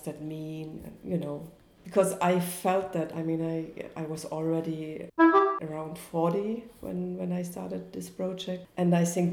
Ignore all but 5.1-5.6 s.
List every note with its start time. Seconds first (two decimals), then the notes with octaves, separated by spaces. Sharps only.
5.19 E4
5.34 G4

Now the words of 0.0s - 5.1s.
that mean? You know, because I felt that. I mean, I I was already